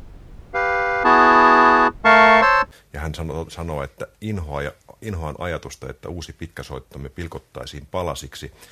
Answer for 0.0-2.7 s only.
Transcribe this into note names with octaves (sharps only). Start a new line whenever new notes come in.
G4 B4 F5
B3 E4 F#4 G#4 A5
A3 A#4 F5 A5 C#6
C5 C#5 A5 C6 E6